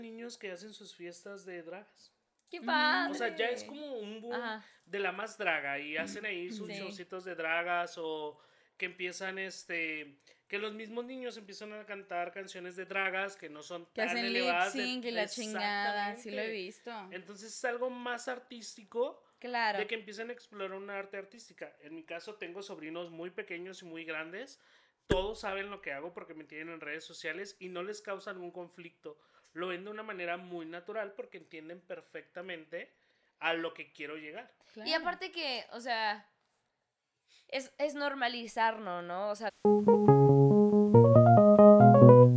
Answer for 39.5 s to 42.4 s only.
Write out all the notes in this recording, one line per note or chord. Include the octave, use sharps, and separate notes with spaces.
G#3 G#4
G#3 A#4
G#4
C#3 G#4
C#3
G#3
G#3
A#2 A#4
C#5
A#2 D#5
F5
G#3 D#5
G#3 D#5
B2 F5
C#5
B2
B4